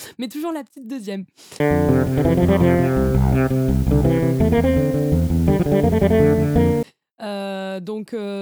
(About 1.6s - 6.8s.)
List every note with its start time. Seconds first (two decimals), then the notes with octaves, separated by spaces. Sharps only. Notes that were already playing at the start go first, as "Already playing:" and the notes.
Already playing: D3
1.71 F2
1.89 C3
2.07 C3
2.17 D3
2.25 F2 E3
2.37 F3
2.42 F2
2.48 G3
2.60 C3 F3
2.79 C3
2.97 C2
3.14 C2
3.32 C3
3.50 C3
3.68 C2
3.87 C2 D3
4.04 C3 E3
4.22 C3
4.40 E2 A3
4.52 A#3
4.58 E2
4.64 C4
4.76 D3
4.94 D3
5.12 E2
5.30 E2
5.48 D3 G3
5.59 F3
5.66 D3
5.72 G3
5.83 F2 A#3
5.92 A3
6.01 F2 G3
6.10 A3
6.20 D3
6.37 D3
6.56 F2 A#3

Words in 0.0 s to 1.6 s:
mais toujours la petite deuxième.